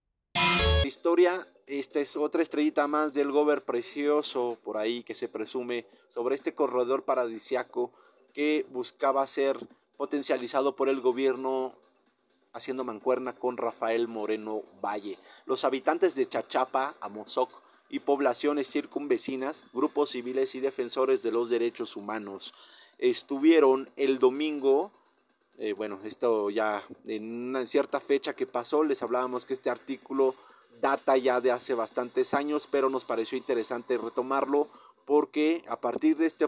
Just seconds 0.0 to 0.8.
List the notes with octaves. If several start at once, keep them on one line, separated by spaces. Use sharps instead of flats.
F#2 F3 F5 B5 E6
G#1 D#2 A4 C#5